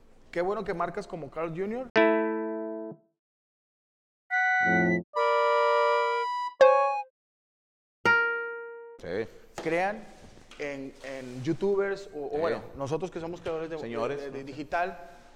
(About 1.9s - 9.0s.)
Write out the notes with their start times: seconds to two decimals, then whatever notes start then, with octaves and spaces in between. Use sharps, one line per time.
1.96 A3 E4
4.31 F#5 B6
4.63 F2 A2 F3
5.16 A#4 D5 B5
6.61 C5 C#5 G#5
8.05 A#4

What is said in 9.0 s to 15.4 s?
Sí. crean en, en youtubers o, bueno, nosotros que somos creadores de, Señores. de- de digital